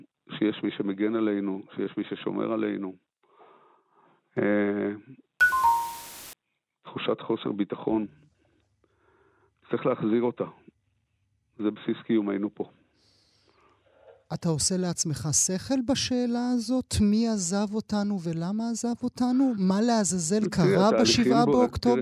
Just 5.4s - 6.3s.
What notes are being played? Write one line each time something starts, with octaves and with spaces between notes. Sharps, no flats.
F#6
C6
A#5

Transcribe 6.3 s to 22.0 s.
תחושת חוסר ביטחון, צריך להחזיר אותה. זה בסיס קיומנו פה. אתה עושה לעצמך שכל בשאלה הזאת? מי עזב אותנו ולמה עזב אותנו? מה לעזאזל קרה ב-7 באוקטובר?